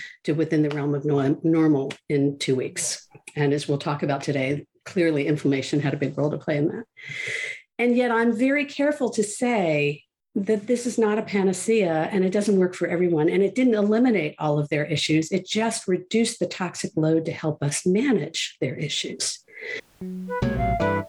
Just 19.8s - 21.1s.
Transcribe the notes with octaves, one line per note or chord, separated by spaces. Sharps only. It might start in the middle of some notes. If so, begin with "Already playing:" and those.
F#3
B4
B1 C3 F#3 G#3 A#3 B3 C#5
A1 A2 F5
G2 E3 A4 B4 D5 E5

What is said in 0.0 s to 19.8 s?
to within the realm of normal in two weeks. And as we'll talk about today, clearly inflammation had a big role to play in that. And yet I'm very careful to say that this is not a panacea and it doesn't work for everyone. And it didn't eliminate all of their issues. It just reduced the toxic load to help us manage their issues.